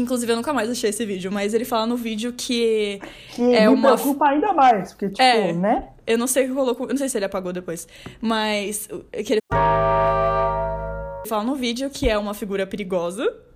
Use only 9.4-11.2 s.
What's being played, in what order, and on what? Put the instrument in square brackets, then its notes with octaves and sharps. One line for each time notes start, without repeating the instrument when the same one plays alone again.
[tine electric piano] G#1 [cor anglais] G4 [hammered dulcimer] A#4 C#5 [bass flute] E5